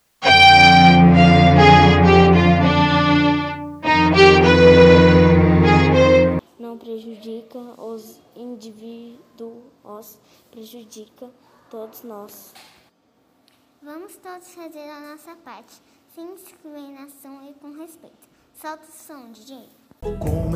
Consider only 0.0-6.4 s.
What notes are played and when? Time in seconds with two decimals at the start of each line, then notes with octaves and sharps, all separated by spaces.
0.25 F2 D3 F3 G5
1.14 F5
1.60 G#4
2.05 G4
2.35 F4
2.64 D4
3.84 F2 D#3 D#4
4.14 G4
4.44 B4
5.64 G#4
5.95 C5